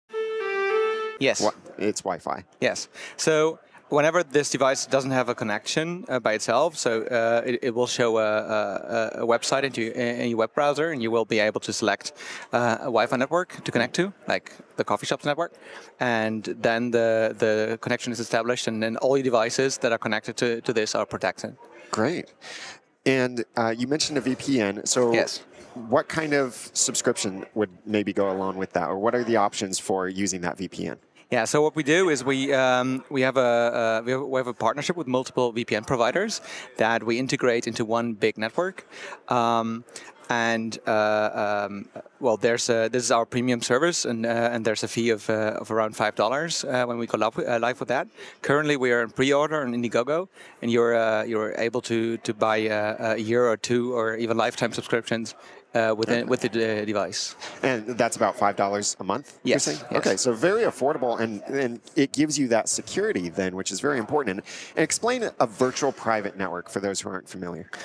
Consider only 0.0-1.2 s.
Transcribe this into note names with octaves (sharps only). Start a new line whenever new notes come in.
A4
G4
A4